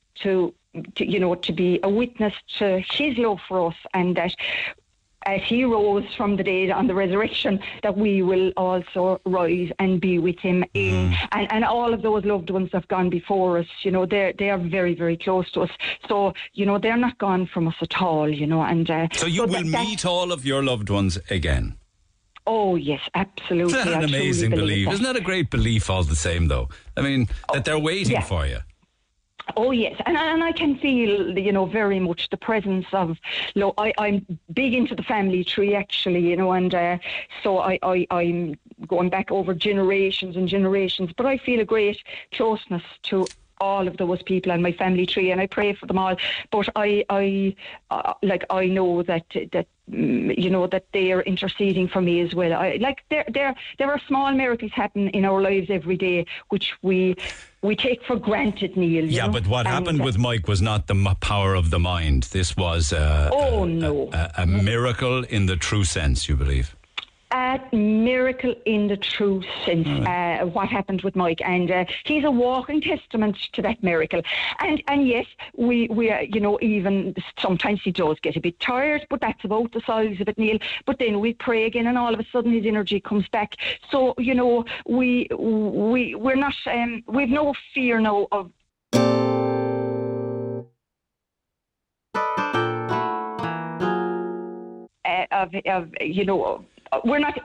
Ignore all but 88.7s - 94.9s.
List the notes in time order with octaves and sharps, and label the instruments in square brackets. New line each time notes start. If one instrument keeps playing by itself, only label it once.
[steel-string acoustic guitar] A#2 C4 G4 A4
[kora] A4 B4 D5 D#5
D4 C5 D5
A#2 D4 A4 G5
A3 E4 F#4
E3 A#3
F#3 F4 G#4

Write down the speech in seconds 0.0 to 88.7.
to, to you know to be a witness to His love for us, and that as he rose from the dead on the resurrection, that we will also rise and be with him in and, and all of those loved ones that have gone before us, you know, they're they are very, very close to us. So, you know, they're not gone from us at all, you know, and uh, so you will that- meet all of your loved ones again Oh yes, absolutely. Isn't that an truly amazing belief? Isn't that a great belief all the same, though? I mean, that they're waiting yeah. for you. Oh yes, and and I can feel you know very much the presence of. Lo- I I'm big into the family tree actually, you know, and uh, so I I I'm going back over generations and generations, but I feel a great closeness to all of those people and my family tree, and I pray for them all. But I I uh, like I know that that mm, you know that they are interceding for me as well. I like there there there are small miracles happen in our lives every day, which we we take for granted, Neil. you Yeah, know? but what And, happened uh, with Mike was not the m- power of the mind. This was uh, Oh, a, no. a, a miracle in the true sense, you believe. A miracle in the true sense, uh, what happened with Mike, and uh, he's a walking testament to that miracle. And and yes, we we uh, you know even sometimes he does get a bit tired, but that's about the size of it, Neil. But then we pray again, and all of a sudden his energy comes back. So you know we we we're not um, we've no fear now of